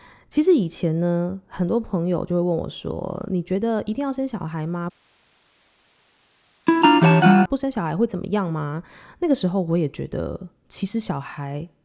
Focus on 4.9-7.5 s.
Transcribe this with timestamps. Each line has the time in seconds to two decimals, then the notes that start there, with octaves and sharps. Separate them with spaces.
6.68 E4
6.83 D4 F4 A#5
7.02 E3 G4 C#5 F5 A5
7.22 G3 G#3 F4 F#5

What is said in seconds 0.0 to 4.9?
其实以前呢，很多朋友就会问我说：“你觉得一定要生小孩吗？